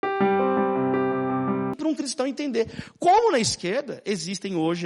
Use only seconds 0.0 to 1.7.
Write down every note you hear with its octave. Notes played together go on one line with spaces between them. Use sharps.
G4
G3
C4
G3
C3
G4
C3
C3
G3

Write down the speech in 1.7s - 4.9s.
para um cristão entender. Como na esquerda, existem hoje